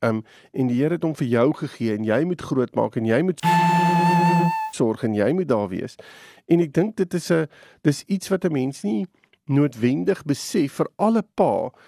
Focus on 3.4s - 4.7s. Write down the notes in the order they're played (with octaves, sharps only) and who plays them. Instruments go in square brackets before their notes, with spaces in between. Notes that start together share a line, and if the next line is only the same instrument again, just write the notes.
[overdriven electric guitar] E3 F3 [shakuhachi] A5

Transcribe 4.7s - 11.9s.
sorg en jy moet daar wees. En ek dink dit is 'n dis iets wat 'n mens nie noodwendig besef vir alle pa,